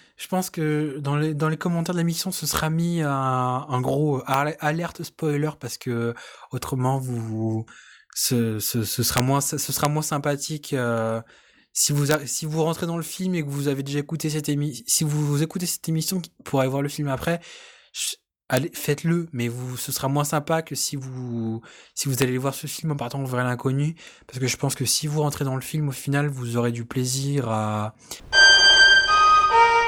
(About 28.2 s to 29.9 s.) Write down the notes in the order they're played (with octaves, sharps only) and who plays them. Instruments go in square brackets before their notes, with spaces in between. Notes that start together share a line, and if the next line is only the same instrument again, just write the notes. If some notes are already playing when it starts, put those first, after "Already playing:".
[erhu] G6
D#6
A#4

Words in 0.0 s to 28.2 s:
Je pense que dans les dans les commentaires de l'émission, ce sera mis un, un gros alerte spoiler parce que autrement, vous, ce, ce, ce sera moins ce sera moins sympathique. Euh, si vous si vous rentrez dans le film et que vous avez déjà écouté cette émission, si vous, vous écoutez cette émission pour aller voir le film après, allez, faites-le, mais vous, ce sera moins sympa que si vous, si vous allez voir ce film en partant vers l'inconnu, parce que je pense que si vous rentrez dans le film, au final, vous aurez du plaisir à,